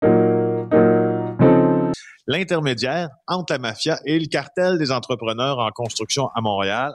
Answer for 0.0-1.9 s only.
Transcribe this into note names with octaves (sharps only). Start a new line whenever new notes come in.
A#2 F#3 A#3 D#4
A#2 F#3 A#3 D#4
C#3 F3 C4 D#4 A4